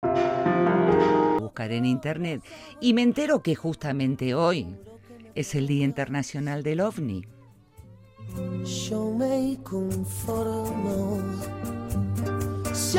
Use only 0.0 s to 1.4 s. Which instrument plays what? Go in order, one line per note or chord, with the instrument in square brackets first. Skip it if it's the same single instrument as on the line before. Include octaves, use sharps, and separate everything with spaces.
[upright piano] C3 [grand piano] F4
[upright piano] C3
F3
C2
[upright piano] D#3 [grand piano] G#4
[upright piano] D#3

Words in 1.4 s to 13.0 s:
buscar en internet y me entero que justamente hoy es el Día Internacional del OVNI. Yo me conformo si